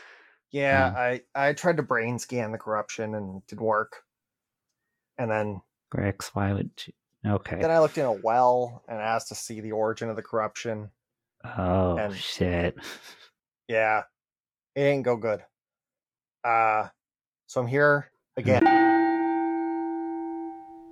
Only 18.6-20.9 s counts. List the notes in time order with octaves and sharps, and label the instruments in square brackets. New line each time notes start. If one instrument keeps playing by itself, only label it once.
[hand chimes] E4 G5